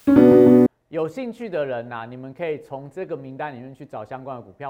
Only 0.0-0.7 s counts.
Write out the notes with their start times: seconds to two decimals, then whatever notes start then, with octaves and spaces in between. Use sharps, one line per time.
0.07 C#4
0.16 B2 B3 D4
0.31 B2
0.46 B2